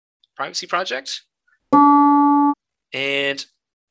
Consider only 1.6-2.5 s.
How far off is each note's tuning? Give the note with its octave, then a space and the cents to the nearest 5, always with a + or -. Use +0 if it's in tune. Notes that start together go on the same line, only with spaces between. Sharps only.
D4 -35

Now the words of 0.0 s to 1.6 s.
privacy project.